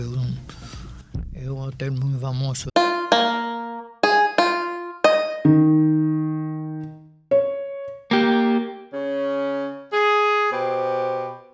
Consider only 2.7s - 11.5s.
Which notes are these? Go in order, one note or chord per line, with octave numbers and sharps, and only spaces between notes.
F4
A#3
G#4
F4
D#5
D#3
C#5
A#3 G4
C#3 C#4
G#4
B2 G4 C5